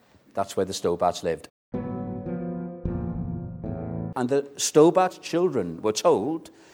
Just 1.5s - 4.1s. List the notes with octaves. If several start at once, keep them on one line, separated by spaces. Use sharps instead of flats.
G1 A2 F#3 B3
F3 B3
F#1 E2 A#2 F3
A1 E2 A2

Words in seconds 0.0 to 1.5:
That's where the Stobarts lived.